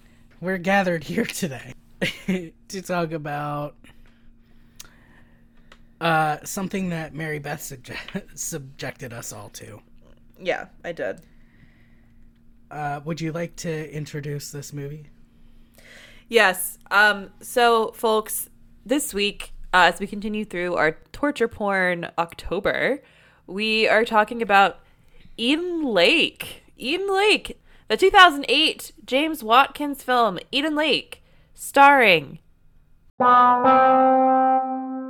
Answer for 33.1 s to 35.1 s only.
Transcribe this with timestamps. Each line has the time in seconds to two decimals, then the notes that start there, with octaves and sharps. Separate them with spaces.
33.20 B3
33.64 C4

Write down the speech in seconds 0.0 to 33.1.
We're gathered here today to talk about uh, something that Mary Beth subje- subjected us all to. Yeah, I did. Uh, would you like to introduce this movie? Yes. Um. So, folks, this week, uh, as we continue through our torture porn October, we are talking about Eden Lake. Eden Lake, the 2008 James Watkins film Eden Lake, starring